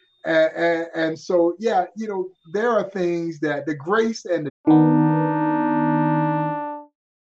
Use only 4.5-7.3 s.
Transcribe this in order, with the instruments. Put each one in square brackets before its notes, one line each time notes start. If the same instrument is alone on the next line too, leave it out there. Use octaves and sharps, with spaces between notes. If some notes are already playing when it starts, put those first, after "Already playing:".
[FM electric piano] D#3 B3 [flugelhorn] D4 [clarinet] D#4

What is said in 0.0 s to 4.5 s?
And, and, and, so, yeah, you know, there are things that the grace and the